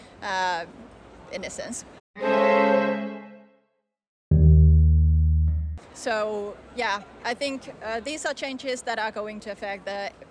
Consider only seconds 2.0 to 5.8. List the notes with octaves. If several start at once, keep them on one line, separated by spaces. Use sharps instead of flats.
C#3 G#3 C#4 A4 C5 E5
D#2